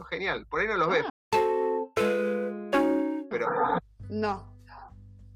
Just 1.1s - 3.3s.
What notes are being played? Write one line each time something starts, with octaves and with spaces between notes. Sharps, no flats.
C4 F#4 A4 A5
G#3 F4 A4 B4
C#4 D#4 F#4 C#5